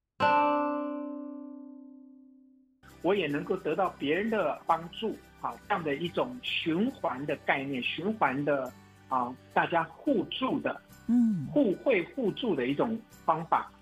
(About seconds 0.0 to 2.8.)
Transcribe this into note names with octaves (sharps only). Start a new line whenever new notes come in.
C4 D4